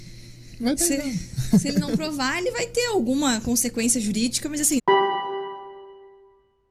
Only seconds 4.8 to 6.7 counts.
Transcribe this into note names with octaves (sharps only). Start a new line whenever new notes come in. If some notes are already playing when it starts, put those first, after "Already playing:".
G4 B5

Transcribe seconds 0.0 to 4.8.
Vai ter, Se, se ele não provar, ele vai ter alguma consequência jurídica, mas assim,